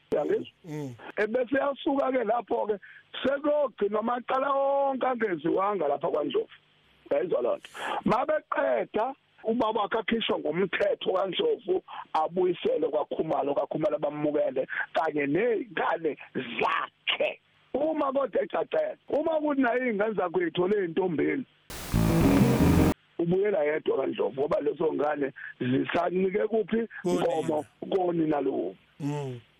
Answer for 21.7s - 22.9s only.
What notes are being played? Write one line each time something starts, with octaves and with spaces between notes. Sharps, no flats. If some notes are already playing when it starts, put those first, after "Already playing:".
A1
E3
F1 G3 C#4
C3 F#3 G#3 A#3
E2 G2 C#3
F1 F2 D#3 G3